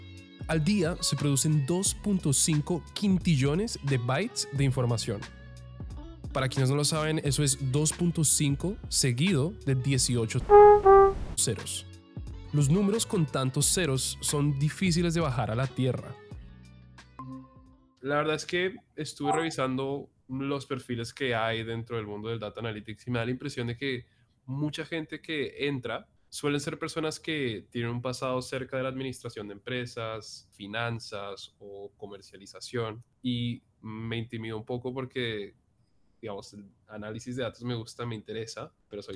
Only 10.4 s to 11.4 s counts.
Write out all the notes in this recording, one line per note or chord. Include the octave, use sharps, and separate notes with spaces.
G#4
G4